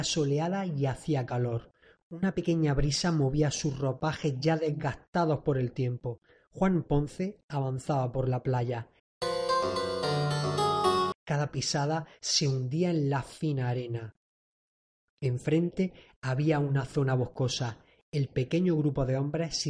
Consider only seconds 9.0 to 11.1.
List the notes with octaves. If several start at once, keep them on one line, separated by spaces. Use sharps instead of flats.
F3 B4
C5
F#2
B4
D3 A#4
A4
F#2
G#4
F#2 F#4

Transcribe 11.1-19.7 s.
Cada pisada se hundía en la fina arena. Enfrente había una zona boscosa el pequeño grupo de hombres se